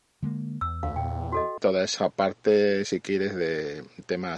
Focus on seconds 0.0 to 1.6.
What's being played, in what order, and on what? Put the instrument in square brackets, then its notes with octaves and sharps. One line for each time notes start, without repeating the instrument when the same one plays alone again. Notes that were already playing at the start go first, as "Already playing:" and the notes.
[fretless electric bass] D3 G#3 A#3
[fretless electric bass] E2 [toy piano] E6
[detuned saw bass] D2 [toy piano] F5
[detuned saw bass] E2 [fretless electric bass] A#2 [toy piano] G5
[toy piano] F#4 A4 D#5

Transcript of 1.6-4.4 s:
toda esa parte, si quieres, de tema